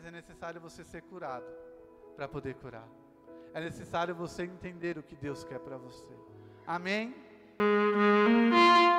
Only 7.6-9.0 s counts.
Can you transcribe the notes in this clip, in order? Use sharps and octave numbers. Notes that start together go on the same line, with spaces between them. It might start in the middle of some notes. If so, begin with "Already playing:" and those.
Already playing: G#3
G#3
A#3
F4